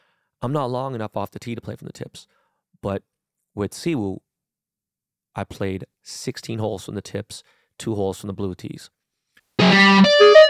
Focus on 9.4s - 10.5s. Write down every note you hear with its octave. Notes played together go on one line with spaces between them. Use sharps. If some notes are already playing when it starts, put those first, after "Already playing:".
F#3 G#4
G3
D5
G#4
D#5